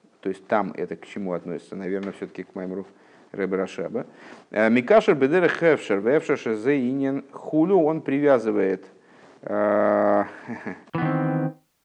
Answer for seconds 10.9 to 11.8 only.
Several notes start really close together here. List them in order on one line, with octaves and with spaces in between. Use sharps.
E3 B3 D#3 C4